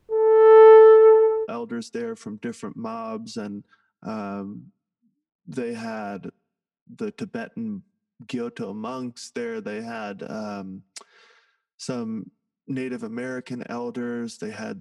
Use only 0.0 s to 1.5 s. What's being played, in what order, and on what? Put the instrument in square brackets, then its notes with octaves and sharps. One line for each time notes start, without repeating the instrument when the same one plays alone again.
[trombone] A4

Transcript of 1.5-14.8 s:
elders there from different mobs and um, they had the tibetan Gyuto monks there they had um, some native american elders. They had